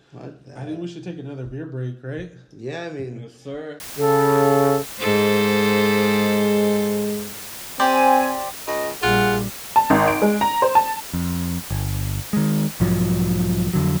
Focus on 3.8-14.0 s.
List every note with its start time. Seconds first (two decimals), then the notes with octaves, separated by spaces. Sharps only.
3.99 C#3 A4
4.99 G#2 G#3 A4 C5
7.80 C4 G4 C5 D5 G#5
8.67 C#2 D#5
9.03 A#1 G3 F4 G#4 F#5
9.76 A5
9.90 G#1
10.08 D7
10.22 G#3
10.41 A#5
10.62 C5
10.75 A5
11.13 F2
11.71 G1
12.33 D#3 G#3
12.80 B1 G#2 F3 F#3
13.74 F2 D3 F#3